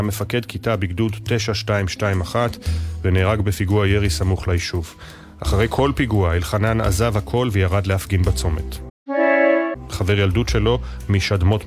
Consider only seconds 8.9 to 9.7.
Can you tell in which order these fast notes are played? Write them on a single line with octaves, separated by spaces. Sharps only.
C#4 D5 E4 C#5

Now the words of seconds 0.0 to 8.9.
מפקד כיתה בגדוד 9221 ונהרג בפיגוע ירי סמוך ליישוב. אחרי כל פיגוע, אלחנן עזב הכל וירד להפגין בצומת.